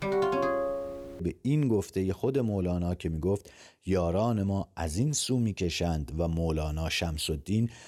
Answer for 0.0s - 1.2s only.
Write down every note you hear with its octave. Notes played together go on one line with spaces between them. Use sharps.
G3
F#4
F4
C#4
G#4